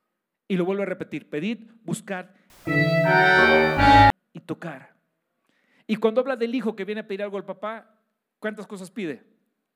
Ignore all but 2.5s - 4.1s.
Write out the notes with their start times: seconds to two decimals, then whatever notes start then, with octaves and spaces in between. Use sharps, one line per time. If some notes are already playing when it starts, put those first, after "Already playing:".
2.67 D3 E3 E5
3.05 F#3 A4 F#5 G5 A#5
3.36 D#2 C#5 D#5
3.77 G1 G#2 A3 C#4 D4 G4 A#4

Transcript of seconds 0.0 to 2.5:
Y lo vuelvo a repetir, pedid, buscad